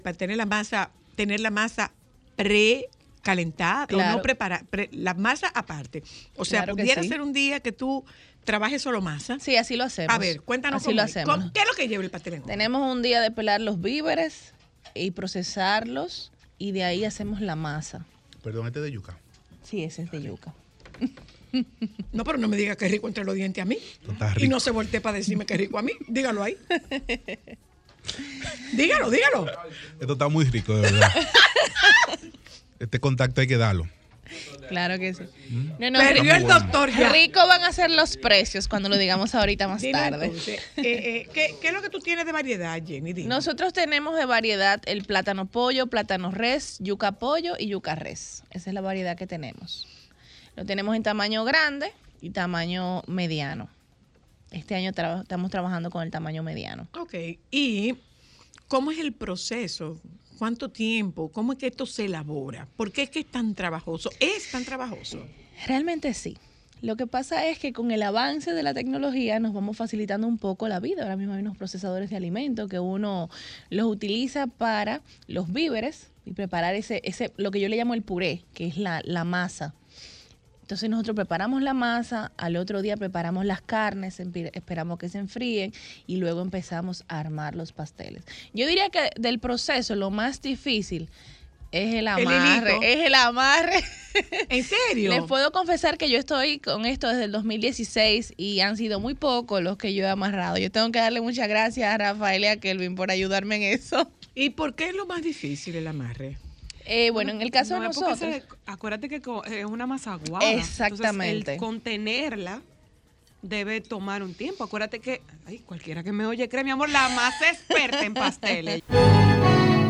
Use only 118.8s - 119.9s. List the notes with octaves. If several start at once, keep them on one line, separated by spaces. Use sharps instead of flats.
G#1 G2 B3 G#4 A5
A2 C#3 E3 F#4